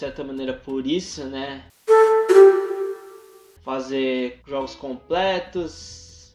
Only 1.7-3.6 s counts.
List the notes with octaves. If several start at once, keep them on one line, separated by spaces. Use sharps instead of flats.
A4
F#4
G4